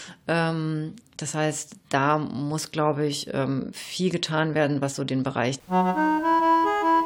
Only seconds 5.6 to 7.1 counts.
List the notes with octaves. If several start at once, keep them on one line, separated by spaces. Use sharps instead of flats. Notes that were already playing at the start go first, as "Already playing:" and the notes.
F#3
F#3
D#4
E4
E4
G#4
E4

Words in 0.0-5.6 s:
Ähm, das heißt, da muss, glaube ich, ähm, viel getan werden, was so den Bereich